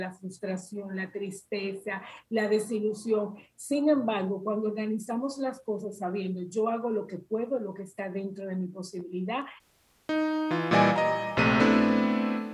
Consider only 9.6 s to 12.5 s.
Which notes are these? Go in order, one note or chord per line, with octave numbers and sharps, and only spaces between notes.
D#4
E3 F4
A#2 E3 G3 D5 D#5 G#5
D#5 A#5
A#1 C3 A3 D#7
A3 B3 C4 D4 E4